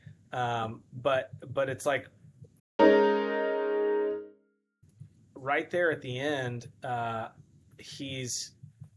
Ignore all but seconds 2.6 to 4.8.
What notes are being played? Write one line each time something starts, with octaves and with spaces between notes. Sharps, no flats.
G#3 C#4 D#4 A#4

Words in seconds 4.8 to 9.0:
right there at the end. Uh, he's